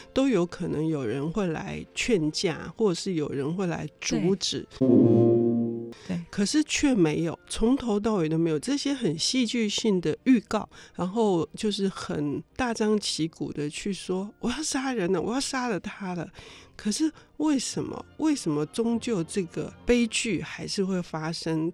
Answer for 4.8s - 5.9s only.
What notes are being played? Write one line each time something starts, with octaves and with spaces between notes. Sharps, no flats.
C3
A#2
G#2
A#2